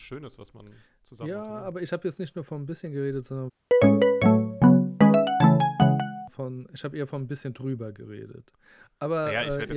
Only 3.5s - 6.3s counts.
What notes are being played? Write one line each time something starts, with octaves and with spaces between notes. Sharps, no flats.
B4
A2 G#3 C#4 C#5
B4
A2 F#3 A3 C#5
C#3 F#3 B3
D#3 G#3 C#4 B4
E5
F#5
C#3 E3 A3 A5
G#5
C#3 E3 G#3 F#5
F#5